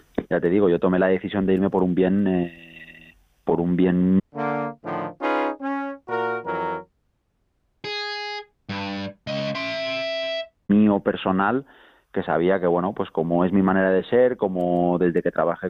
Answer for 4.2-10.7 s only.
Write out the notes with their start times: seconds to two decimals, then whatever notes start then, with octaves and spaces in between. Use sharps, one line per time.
4.35 D3 A#3
4.85 A2 D3 D#3 F3
5.21 C#4 D#4 F4 G#4 B4
5.61 C#4
6.09 A#2 F#4 A#4
6.45 F2 E3 F#3 A#4
7.84 G#4
8.69 G2
9.27 C#2 D#5
9.55 E5 C6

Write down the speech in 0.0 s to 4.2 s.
ya te digo, yo tomé la decisión de irme por un bien, por un bien